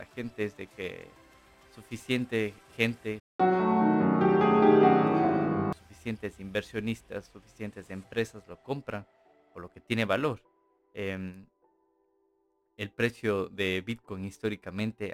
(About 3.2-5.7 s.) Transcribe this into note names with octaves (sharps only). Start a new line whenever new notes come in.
F#3 F#4
A3
D#3
F#2
F#3 G4
A3 G#4
D#3 G4
F#2 F#4
E3
G#1
G2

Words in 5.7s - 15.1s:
suficientes inversionistas, suficientes empresas lo compran por lo que tiene valor. Em, el precio de Bitcoin históricamente